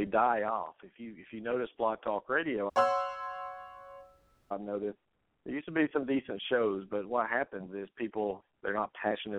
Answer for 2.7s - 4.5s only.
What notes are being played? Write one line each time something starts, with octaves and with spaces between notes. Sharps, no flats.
C#5 F#5 C6 E6